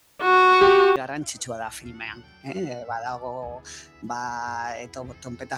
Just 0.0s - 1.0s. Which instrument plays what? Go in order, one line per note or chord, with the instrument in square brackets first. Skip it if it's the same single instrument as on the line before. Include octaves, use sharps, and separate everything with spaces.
[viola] F#4
[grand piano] G4